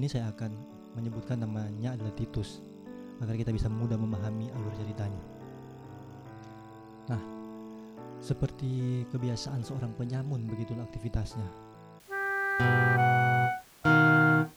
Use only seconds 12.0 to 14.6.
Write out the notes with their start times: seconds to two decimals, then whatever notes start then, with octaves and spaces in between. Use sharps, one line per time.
12.10 G4
12.60 G#2 B2
12.98 F#5
13.85 B2 D#3 F5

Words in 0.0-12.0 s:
ini saya akan menyebutkan namanya adalah Titus agar kita bisa mudah memahami alur ceritanya. Nah, seperti kebiasaan seorang penyamun begitulah aktivitasnya.